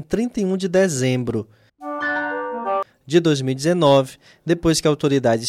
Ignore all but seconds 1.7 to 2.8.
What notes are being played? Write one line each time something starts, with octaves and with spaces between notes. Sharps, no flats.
D4 F#5
D4 C6 F#6 A6
A#5 G6
B4
A#3
G4 D5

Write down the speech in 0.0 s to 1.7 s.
31 de dezembro